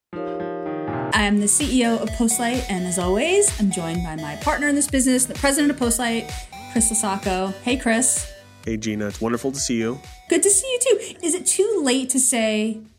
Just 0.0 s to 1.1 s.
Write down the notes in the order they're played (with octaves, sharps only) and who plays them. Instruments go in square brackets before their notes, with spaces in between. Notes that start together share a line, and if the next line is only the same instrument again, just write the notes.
[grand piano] F3 [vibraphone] D#4 G4 A#4 C#5 F5
[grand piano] F3
D#3
A#2
C3